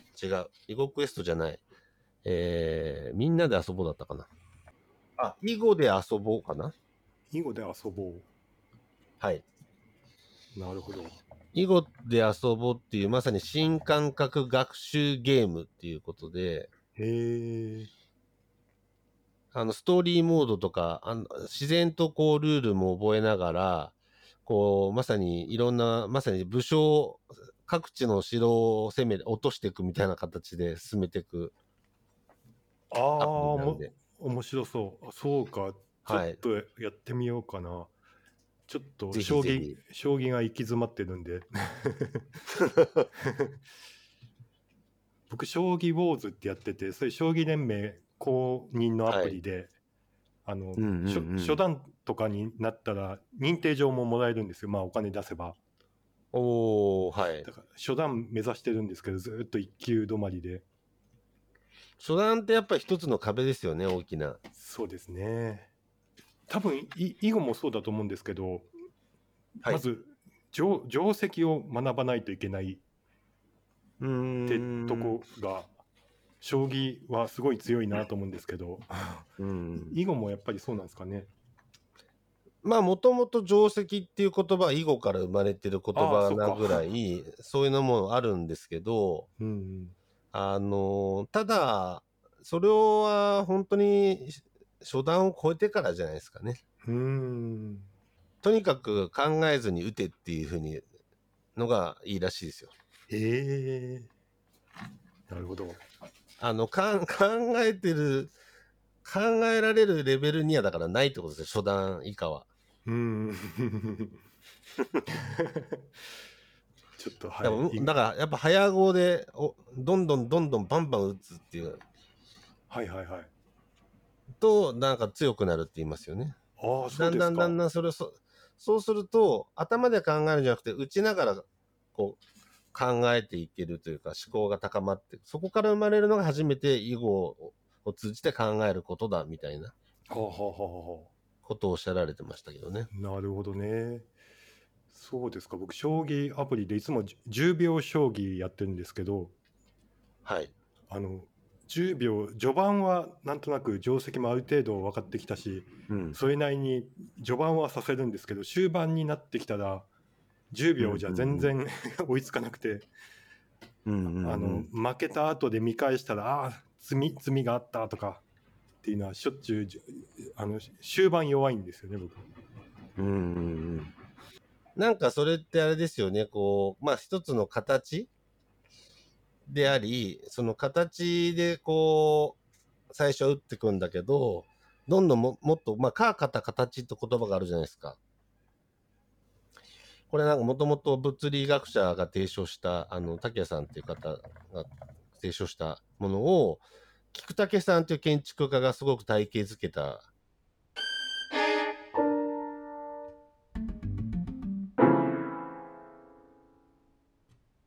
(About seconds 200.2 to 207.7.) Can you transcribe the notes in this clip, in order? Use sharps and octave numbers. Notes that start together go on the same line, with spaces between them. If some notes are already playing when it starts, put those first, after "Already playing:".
G6
D4 D#4 G#4
D4 A#4 D5 A5 A#5
A3
G#3
G1
A2
F3
C4
G3
C#3 E3 F3 A3 B3 C4